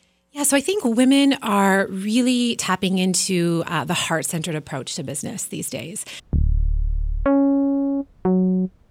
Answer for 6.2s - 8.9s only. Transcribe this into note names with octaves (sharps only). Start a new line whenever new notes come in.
D1
C#4
F#3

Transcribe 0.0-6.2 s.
Yeah, so I think women are really tapping into uh, the heart centered approach to business these days.